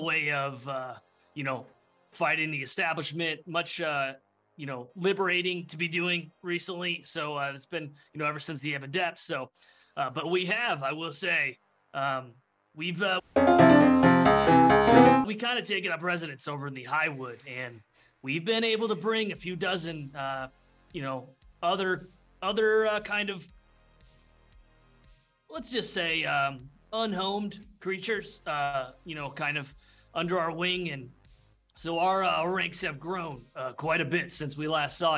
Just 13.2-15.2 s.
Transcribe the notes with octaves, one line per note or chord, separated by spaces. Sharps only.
F2 C#4
F4
C3 F3 E4
D4
F2 C4
C3 F3
C#2
C3 E3
C#2
A#3
C3 E3 B3
C4